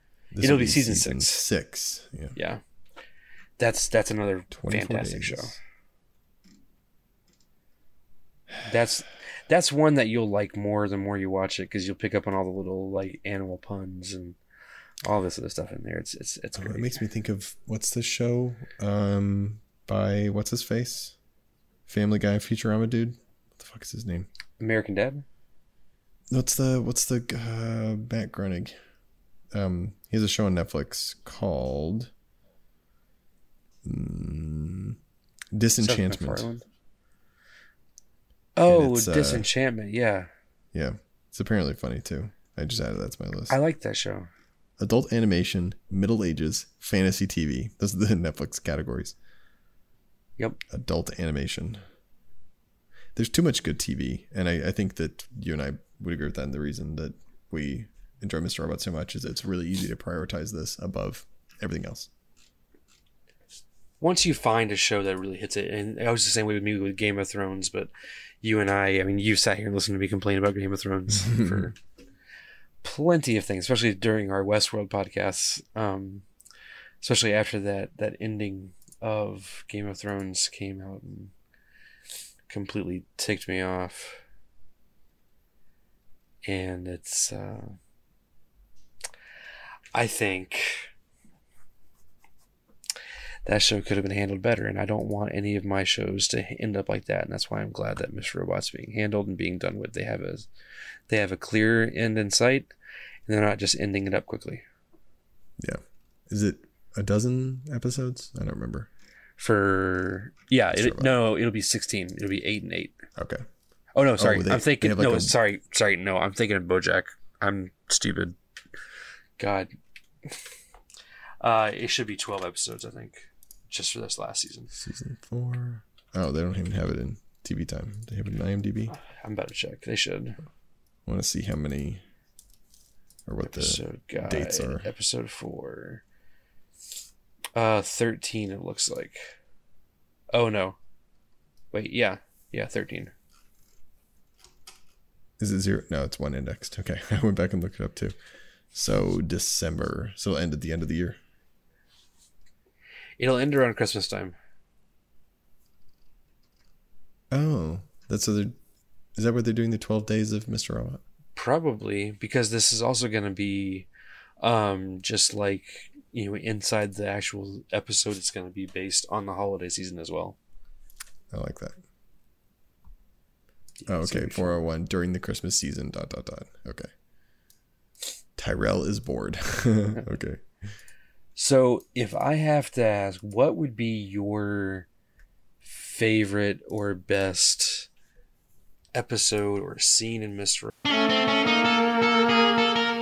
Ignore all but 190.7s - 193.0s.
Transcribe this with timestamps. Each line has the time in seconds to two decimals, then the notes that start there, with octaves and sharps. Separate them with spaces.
190.85 D4
190.91 A3 C#4
191.09 C4
191.28 C#4
191.46 A#3 D#4
191.65 A4
192.02 A4
192.29 G#4
192.58 A4
192.76 A#4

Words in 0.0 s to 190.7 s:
This It'll will be season six. Six. Yeah. Yeah, that's that's another 24 fantastic days. show. That's that's one that you'll like more the more you watch it because you'll pick up on all the little like animal puns and all this other stuff in there. It's it's it's Oh, it makes me think of what's the show um, by what's his face, Family Guy, Futurama dude. What the fuck is his name? American Dad. What's the what's the uh, Matt Groening? Um, he has a show on Netflix called mm, Disenchantment. Oh, uh, Disenchantment. Yeah, Yeah, it's apparently funny too. I just added that to my list. I like that show. Adult animation, Middle Ages, fantasy TV. Those are the Netflix categories. Yep. Adult animation. There's too much good TV, and I, I think that you and I would agree with that. And the reason that we enjoy Mr. Robot so much is it's really easy to prioritize this above everything else. Once you find a show that really hits it, and I was the same way with me with Game of Thrones, but you and I, I mean, you sat here and listened to me complain about Game of Thrones for plenty of things, especially during our Westworld podcasts. Um, especially after that that ending of Game of Thrones came out and completely ticked me off. And it's uh, I think that show could have been handled better, and I don't want any of my shows to end up like that, and that's why I'm glad that Mr. Robot's being handled and being done with. They have a they have a clear end in sight, and they're not just ending it up quickly. Yeah, is it a dozen episodes? I don't remember. For yeah, it, no, it'll be sixteen. It'll be eight and eight. Okay. Oh no, sorry. they, I'm thinking. Like no, a, sorry, sorry. No, I'm thinking of BoJack. I'm stupid. God. Uh, it should be twelve episodes, I think, just for this last season. Season four. Oh, they don't even have it in TV time. They have it in IMDb. I'm about to check. They should. I want to see how many or what episode the guide, dates are. Episode four. Uh, thirteen. It looks like. Oh no. Wait. Yeah. Yeah. Thirteen. Is it zero? No, it's one indexed. Okay, I went back and looked it up too. So December. So end at the end of the year. It'll end around Christmas time. Oh, that's so. Is that what they're doing? The twelve days of Mister Robot. Probably because this is also going to be, um, just like you know, inside the actual episode, it's going to be based on the holiday season as well. I like that. Oh, okay. 401 during the Christmas season, dot, dot, dot. Okay. Tyrell is bored. okay. So, if I have to ask, what would be your favorite or best episode or scene in Mr.